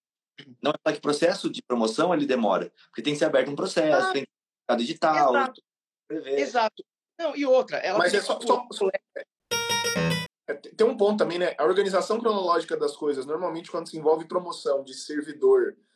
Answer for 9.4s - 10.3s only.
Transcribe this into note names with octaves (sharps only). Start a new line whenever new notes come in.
A#4
A#4
A#4
E2
B4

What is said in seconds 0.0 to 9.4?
Não é que processo de promoção ele demora, porque tem que ser aberto um processo, ah, tem que ser digital. Exato. Exato. Não, e outra, ela Mas é só, só, só,